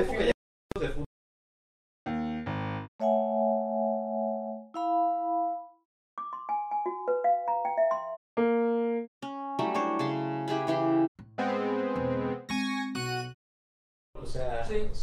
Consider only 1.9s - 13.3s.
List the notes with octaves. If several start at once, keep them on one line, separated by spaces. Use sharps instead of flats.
D#2
G#1
A3 C#5 E5 F#5 G#5
E4 F5 B5
D6
C6
G#5
G#5
F#4
B4
F5
A#5
G5
E5
C6
A#3
C#4
F#3 G3 A3 E4
D4 C5 C#5
C#3 A5 C6
E4 G4 G#4 B4
C#3 E3 G4 C6
A2
G#3 B3 C4
E1 D3
G#3 C4 G#5 C#6 A#6
B1 F#4 F#6 D#7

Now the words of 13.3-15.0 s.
O sea, Sí.